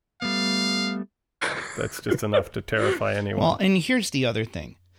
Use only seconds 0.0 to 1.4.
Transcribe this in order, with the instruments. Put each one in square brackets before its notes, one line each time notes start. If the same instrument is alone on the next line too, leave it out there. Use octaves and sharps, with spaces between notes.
[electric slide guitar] G3 A3 B3 [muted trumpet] F5